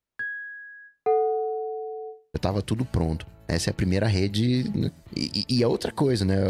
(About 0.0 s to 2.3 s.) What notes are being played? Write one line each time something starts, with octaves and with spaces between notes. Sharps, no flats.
G#6
A4 F#5